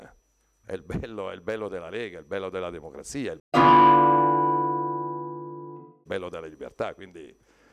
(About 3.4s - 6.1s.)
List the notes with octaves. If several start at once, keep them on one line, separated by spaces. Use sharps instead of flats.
D3 E3 B3 F4 D5 F5